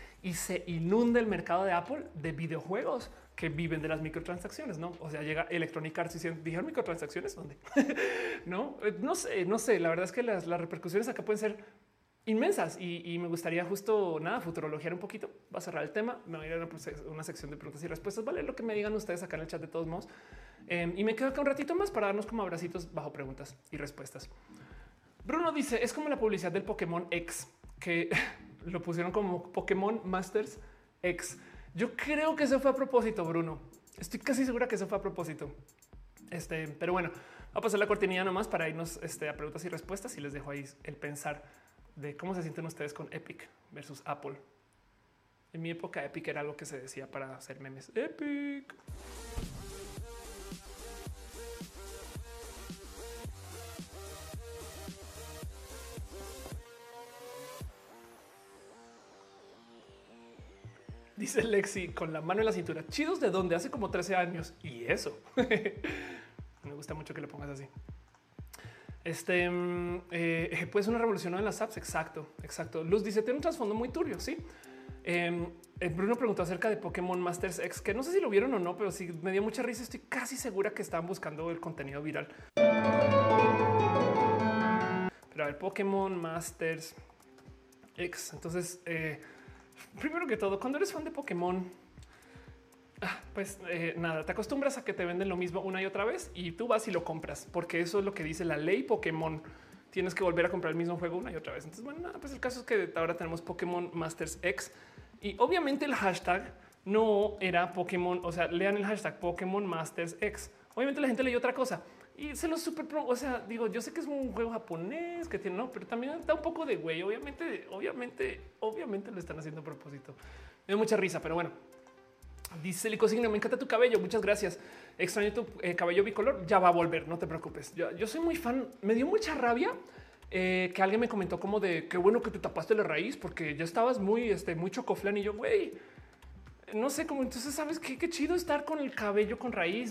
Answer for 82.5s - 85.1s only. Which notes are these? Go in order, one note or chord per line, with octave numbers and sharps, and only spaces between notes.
A3 D5
G#2
C#5
D5
G#2 C#5
C#5
A3
A4
G#2 B4
G#2 A4
F#3 G#4
C#5
G#2 B4
A4
G#2 G#4
A3
F#3
F#3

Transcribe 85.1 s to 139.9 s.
Pero a ver, Pokémon Masters X. Entonces, eh, primero que todo, cuando eres fan de Pokémon, pues eh, nada, te acostumbras a que te venden lo mismo una y otra vez y tú vas y lo compras, porque eso es lo que dice la ley Pokémon. Tienes que volver a comprar el mismo juego una y otra vez. Entonces, bueno, nada, pues el caso es que ahora tenemos Pokémon Masters X y obviamente el hashtag no era Pokémon. O sea, lean el hashtag Pokémon Masters X. Obviamente la gente leyó otra cosa y se lo super pro. O sea, digo, yo sé que es un juego japonés que tiene, no, pero también da un poco de güey. Obviamente, obviamente, obviamente lo están haciendo a propósito. Me da mucha risa, pero bueno, Dice Licosigno, me encanta tu cabello. Muchas gracias. Extraño tu eh, cabello bicolor. Ya va a volver. No te preocupes. Yo, soy muy fan. Me dio mucha rabia eh, que alguien me comentó como de qué bueno que te tapaste la raíz porque ya estabas muy, este, muy chocoflan y yo, güey, no sé cómo. Entonces, sabes qué, qué chido estar con el cabello con raíz.